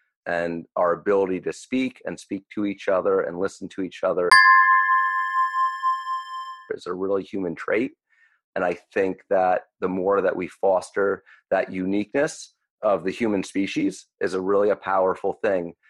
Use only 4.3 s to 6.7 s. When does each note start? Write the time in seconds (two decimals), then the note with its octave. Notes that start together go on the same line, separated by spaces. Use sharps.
4.31 C6 G#6 A6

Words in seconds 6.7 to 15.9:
is a really human trait. And i think that the more that we foster that uniqueness of the human species is a really a powerful thing.